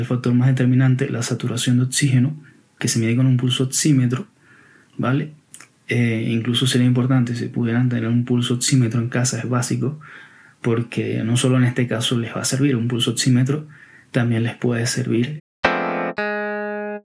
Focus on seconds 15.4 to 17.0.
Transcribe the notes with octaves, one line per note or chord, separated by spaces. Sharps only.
F3 G#3 A3 B3 C4 D4
G#3